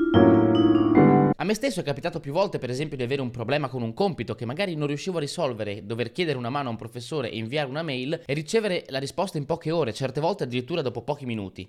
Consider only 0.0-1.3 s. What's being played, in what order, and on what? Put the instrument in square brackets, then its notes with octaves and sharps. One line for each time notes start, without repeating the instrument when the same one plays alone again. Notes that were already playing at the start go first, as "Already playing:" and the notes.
Already playing: [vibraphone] D4 E4 F4
[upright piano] A2 F#3 A#3 C#4 [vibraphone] E4
[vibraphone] E4
D#4
D4
[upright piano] D3 G3 B3 [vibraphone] G#3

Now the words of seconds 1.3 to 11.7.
A me stesso è capitato più volte, per esempio, di avere un problema con un compito che magari non riuscivo a risolvere, dover chiedere una mano a un professore e inviare una mail e ricevere la risposta in poche ore, certe volte addirittura dopo pochi minuti.